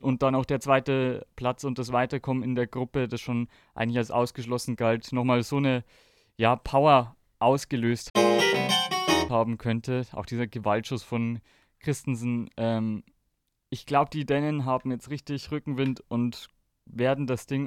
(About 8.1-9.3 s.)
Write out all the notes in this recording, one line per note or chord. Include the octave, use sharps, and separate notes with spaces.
A#2 G#3 C5
G4 A#4 B4
C2 B3
C5 F#5 G5 A5
F#4
E2 D#4 F#4 G#5 D#6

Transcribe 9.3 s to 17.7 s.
haben könnte. Auch dieser Gewaltschuss von Christensen. Ähm, ich glaube, die Dänen haben jetzt richtig Rückenwind und werden das Ding,